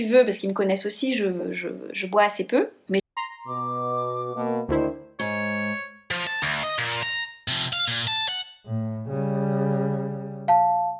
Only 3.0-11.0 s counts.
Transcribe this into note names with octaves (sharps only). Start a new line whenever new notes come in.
A#5 C6
B2 D6
B2 A#3
D2 D#3 D4 E4 C5
G#2 C#5
F3
A5
D2
D#5
A#2
A#5
C3 F3
F5
A#2
A5
F#5
A2
C#3 G3
F5 A5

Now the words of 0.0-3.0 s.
veux, parce qu'ils me connaissent aussi, je, je, je bois assez peu, mais